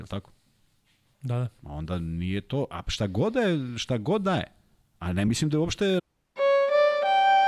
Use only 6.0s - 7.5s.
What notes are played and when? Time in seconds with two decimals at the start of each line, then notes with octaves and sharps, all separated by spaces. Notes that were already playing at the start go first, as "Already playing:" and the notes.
6.38 C#5
6.72 D5
7.05 G5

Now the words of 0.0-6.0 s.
li tako? Da, da. Onda nije to, a šta god da je, šta god da je. A ne mislim da je uopšte